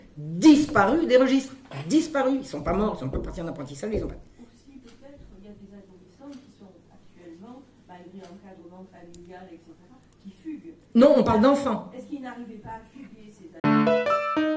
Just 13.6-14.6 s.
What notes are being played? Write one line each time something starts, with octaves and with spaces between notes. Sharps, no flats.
D3 A3
B4 E5
D5 E6
D#4